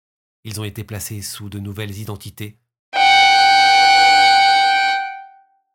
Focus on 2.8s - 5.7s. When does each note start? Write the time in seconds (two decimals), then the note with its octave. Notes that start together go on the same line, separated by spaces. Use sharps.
2.96 F#5 G5